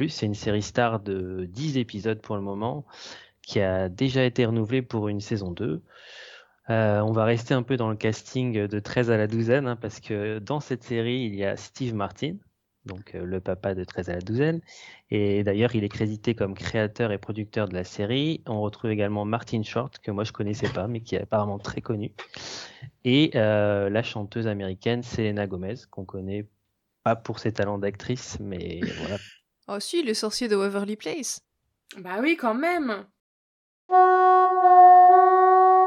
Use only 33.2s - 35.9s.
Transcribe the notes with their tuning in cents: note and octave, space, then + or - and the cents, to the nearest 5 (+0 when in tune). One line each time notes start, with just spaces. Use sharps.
F#4 +0
F#4 -35
F#4 +15